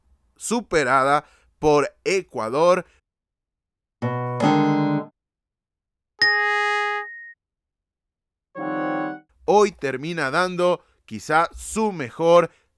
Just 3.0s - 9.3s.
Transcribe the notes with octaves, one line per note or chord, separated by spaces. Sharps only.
B2
D3 D#3 G3 G#3
G#4 A#6
D#3 F3 G3 C4 C#5 F#5